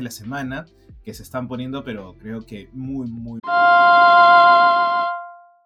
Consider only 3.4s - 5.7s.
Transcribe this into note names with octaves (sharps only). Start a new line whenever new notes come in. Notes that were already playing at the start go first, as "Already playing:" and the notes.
F5 C6